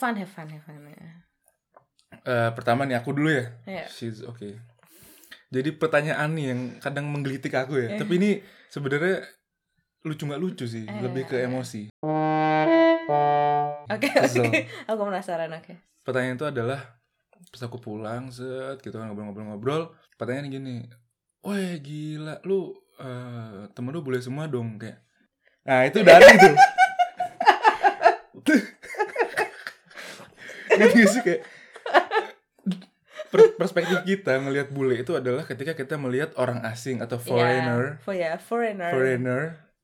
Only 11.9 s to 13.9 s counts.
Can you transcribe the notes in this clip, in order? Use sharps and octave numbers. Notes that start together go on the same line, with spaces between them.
D#3
E4
D3